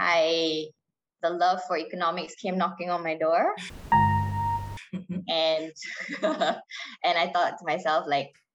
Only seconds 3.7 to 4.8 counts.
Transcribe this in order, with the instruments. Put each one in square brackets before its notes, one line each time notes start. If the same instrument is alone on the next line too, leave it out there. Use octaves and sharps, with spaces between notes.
[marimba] G2 D3 G#3 [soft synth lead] A#5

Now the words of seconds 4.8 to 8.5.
and and i thought to myself like